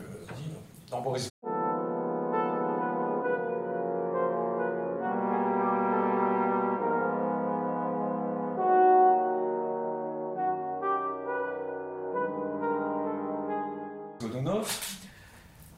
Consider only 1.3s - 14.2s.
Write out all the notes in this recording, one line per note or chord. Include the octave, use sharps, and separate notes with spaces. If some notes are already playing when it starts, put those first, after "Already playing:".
D#2 C#3 F3 G#3 B3 A4
A4
B4
F#2 C#3 F3 A#3 B4
B4
C5
B4
B2 G3 A#3 F#4
G#4
G4
A4
G#2 F3 G#3 B3 A#4
D#2 D#3 F#3 F#4
F#2 D#3 F#3 F#4
G4
B4
G2 D#3 G#3 B4
A#4
A4
G#4